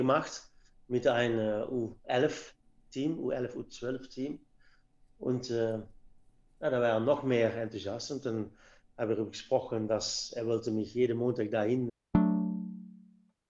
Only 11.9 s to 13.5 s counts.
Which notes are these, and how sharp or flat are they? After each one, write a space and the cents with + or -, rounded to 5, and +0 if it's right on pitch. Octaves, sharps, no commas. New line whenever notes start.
F#3 +0 A3 +0 D4 +0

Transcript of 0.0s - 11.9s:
gemacht mit einem äh, U11-Team, U11, U12-Team. Und äh, ja, da war er noch mehr enthusiast und dann wir darüber gesprochen, dass er wollte mich jeden Montag dahin